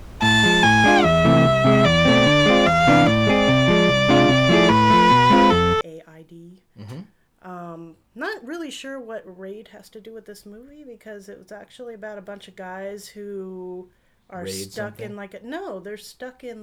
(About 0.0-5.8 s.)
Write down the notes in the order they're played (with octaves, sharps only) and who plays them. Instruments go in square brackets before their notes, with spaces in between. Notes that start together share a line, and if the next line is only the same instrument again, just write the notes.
[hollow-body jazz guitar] A2 [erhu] A5
[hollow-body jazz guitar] F3 G#3
[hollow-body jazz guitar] A2 [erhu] G#5
[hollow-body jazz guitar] G#3 D4 F4
[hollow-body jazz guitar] E2 [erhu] E5
[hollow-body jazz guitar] C3 E3 A3
C2
C3 G#3
[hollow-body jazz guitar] E2 [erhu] D5
[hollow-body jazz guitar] B2 A3 C4
D3
G#3 C4 F4
[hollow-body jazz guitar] E2 [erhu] F5
[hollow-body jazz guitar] C3 E3 B3 D4
[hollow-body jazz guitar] A2 [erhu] D5
[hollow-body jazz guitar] G#3 C4 G#4
C3
F3 G#3
C2
C3 G#3 D4 F4
C3
F3 A3 E4 G#4
[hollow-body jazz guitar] A2 [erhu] B4
[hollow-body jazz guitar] F3 A3
B2
G#3 C4 F4
[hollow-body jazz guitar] F2 [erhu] A4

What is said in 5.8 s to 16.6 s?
A I D. Mm-hmm. Um, not really sure what raid has to do with this movie because it was actually about a bunch of guys who are Raid stuck something? in like a no, they're stuck in